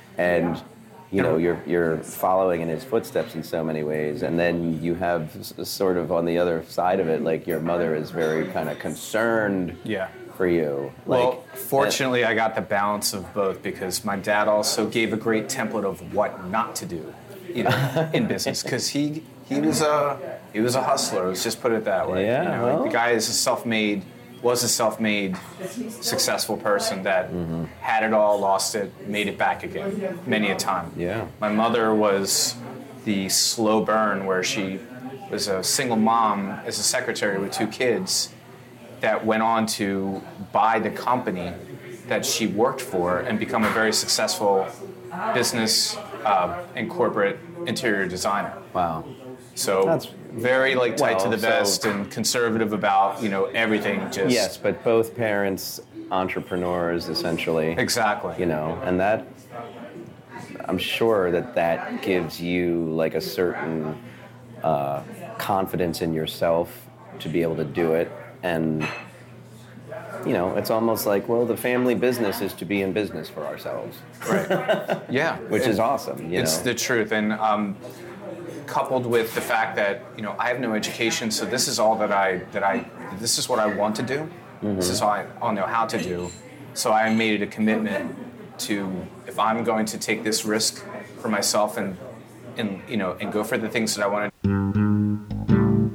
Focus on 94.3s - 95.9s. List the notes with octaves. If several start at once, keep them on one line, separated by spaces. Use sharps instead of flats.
G2
G#2
G#1
C#2 A2 D#3 G3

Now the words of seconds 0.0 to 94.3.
and you know you're you're following in his footsteps in so many ways and then you have s- sort of on the other side of it like your mother is very kind of concerned Yeah. for you Well, like fortunately, I got the balance of both because my dad also gave a great template of what not to do, you know, in business. Because he he was a he was a hustler. Let's just put it that way. Yeah, you know, well. the guy is a self-made was a self-made successful person that Mm-hmm. had it all, lost it, made it back again many a time. Yeah. My mother was the slow burn where she was a single mom as a secretary with two kids that went on to buy the company that she worked for and become a very successful business uh, and corporate interior designer. Wow. So That's- very like tight to well, the so- vest and conservative about you know everything. Just Yes, but both parents entrepreneurs essentially. exactly. You know, and that I'm sure that that gives you like a certain uh, confidence in yourself to be able to do it and you know, it's almost like, well, the family business is to be in business for ourselves, Right. yeah. which is awesome. You it's know? the truth and um, coupled with the fact that you know i have no education so this is all that i that i this is what i want to do. This is mm-hmm. all I, all know how to do. So i made it a commitment to if i'm going to take this risk for myself and and you know and go for the things that i want